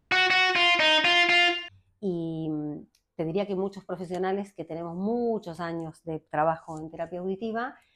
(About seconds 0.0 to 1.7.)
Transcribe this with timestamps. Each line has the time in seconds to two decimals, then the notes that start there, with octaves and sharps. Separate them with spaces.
0.12 F#4
0.31 F#4
0.56 F4
0.80 D#4
1.05 F4
1.29 F4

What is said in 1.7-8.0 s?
y te diría que muchos profesionales que tenemos muchos años de trabajo en terapia auditiva,